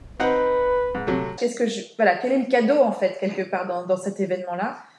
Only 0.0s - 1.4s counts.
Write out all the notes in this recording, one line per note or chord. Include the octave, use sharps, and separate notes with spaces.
C4 D#4 B4 F#5
G#2
C3 F#3 A3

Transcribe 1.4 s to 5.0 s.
Qu'est-ce que je, voilà, quel est le cadeau en fait quelque part dans, dans cet événement-là?